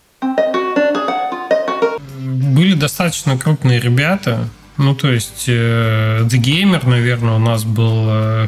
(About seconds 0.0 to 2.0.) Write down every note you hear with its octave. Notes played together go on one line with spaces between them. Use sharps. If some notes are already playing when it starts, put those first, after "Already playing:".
C4
D#5
F#4
D4
G#4
F#5
F4
D#5
F#4
A#4